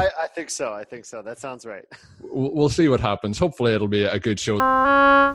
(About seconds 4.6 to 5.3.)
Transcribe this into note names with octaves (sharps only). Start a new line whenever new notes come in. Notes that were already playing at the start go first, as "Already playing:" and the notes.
Already playing: C4
C#4